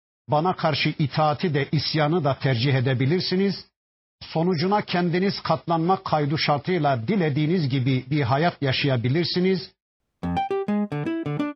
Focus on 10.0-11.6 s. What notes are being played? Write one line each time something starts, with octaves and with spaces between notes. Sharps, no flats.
F2
G5
G4
G#3
D3
E4
D3
D4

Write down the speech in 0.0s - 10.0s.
Bana karşı itaati de isyanı da tercih edebilirsiniz. Sonucuna kendiniz katlanmak kaydu şartıyla dilediğiniz gibi bir hayat yaşayabilirsiniz.